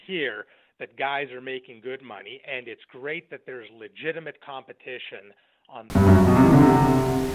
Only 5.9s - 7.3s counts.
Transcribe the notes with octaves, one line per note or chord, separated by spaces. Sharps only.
G2
F#2
B2
C3
E3
D3
C3